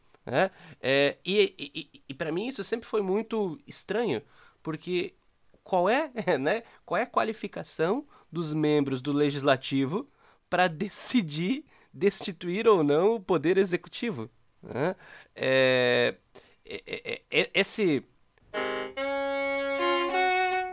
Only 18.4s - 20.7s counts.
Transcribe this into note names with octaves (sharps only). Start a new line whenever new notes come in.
C3 D#3 G#3
C#4
F4
F#4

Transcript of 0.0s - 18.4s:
Né? É, e e, e para mim isso sempre foi muito estranho, porque qual é, né, qual é a qualificação dos membros do legislativo para decidir destituir ou não o poder executivo? Né? É, é, é, é esse